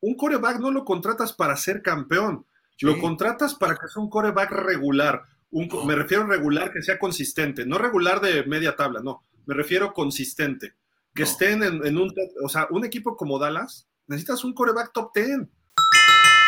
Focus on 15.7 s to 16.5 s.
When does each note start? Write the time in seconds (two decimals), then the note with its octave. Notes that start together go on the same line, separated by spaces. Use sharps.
15.78 E6
15.92 A6 C7 D#7 F#7
16.08 E6
16.24 A6 C7 D#7 F#7